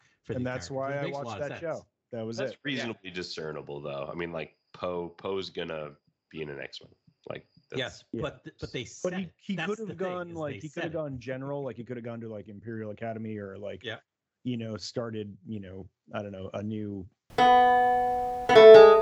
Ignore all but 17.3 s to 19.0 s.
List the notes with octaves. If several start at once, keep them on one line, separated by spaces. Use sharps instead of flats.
B3
B3
A3
G#3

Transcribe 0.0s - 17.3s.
For And that's characters. why I makes a lot watched that sense. show. That was That's it. reasonably discernible, though. I mean, like Poe, Poe's gonna be in the next one. Like that's, Yes, Yeah. but th- but they But he, he could have gone is like he could have gone general, like he could have gone to like Imperial Academy or like Yeah. you know, started, you know, I don't know, a new